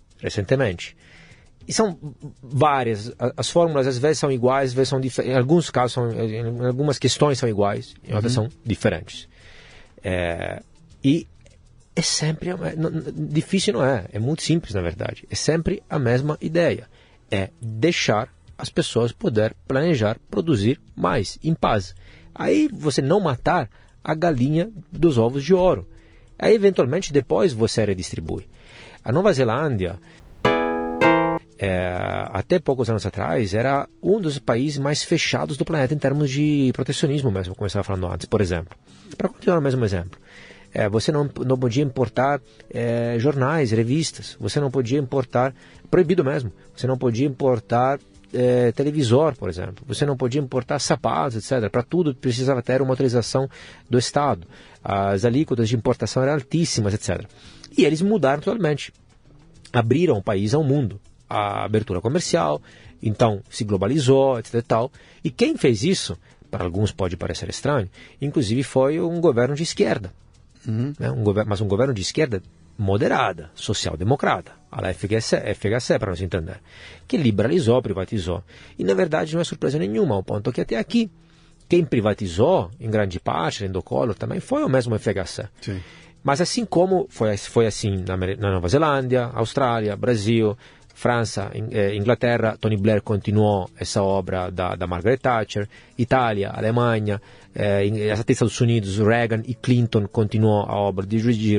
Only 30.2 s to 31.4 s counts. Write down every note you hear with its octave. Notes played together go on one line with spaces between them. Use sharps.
B3 E4 G#4 D5
E3 A#4 C5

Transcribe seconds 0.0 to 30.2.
recentemente. E são várias, as fórmulas às vezes são iguais, às vezes são diferentes, em alguns casos, são, em algumas questões são iguais, em outras uhum. são diferentes. É, e é sempre, difícil não é, é muito simples na verdade, é sempre a mesma ideia, é deixar as pessoas poder planejar, produzir mais, em paz. Aí você não matar a galinha dos ovos de ouro. Aí, eventualmente, depois você redistribui. A Nova Zelândia,